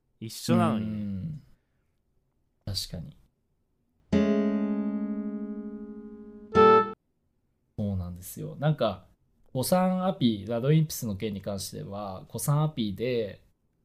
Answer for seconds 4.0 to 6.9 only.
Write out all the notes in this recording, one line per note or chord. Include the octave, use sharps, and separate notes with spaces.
G#3 A3 C#4
A#2 G3 A#3 A4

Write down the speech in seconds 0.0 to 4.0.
一緒なのにうねん確かに。